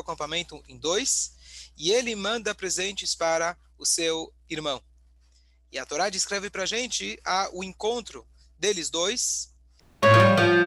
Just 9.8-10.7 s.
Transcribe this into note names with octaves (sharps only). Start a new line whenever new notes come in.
A2 C#5
F3
G3
F3